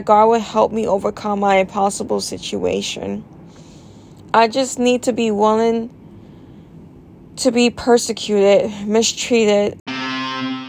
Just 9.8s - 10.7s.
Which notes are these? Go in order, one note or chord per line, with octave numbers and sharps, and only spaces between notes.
C3